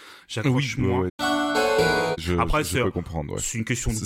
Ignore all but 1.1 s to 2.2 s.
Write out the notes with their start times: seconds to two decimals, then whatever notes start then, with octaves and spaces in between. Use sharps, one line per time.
1.19 D4 E5 F#5 C#6
1.55 A4 C5 C#5 F#5 G#5
1.79 E3 D#4 G#4 A#4 B4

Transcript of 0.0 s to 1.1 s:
j'accroche oui, moins.